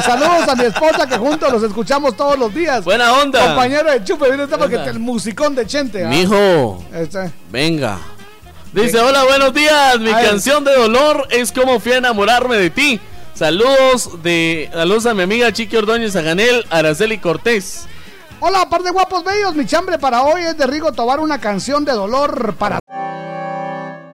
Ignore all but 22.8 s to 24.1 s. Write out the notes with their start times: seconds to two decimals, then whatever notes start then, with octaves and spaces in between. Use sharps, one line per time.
22.90 E3 G3 C4 C#5 D5 G5